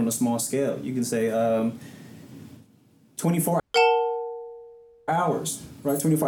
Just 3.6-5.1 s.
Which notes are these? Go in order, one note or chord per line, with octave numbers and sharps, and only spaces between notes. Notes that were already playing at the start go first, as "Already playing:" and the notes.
A#4 F#5 A5